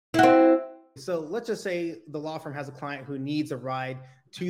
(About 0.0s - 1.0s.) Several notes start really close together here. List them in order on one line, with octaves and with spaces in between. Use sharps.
E4 F#4 C4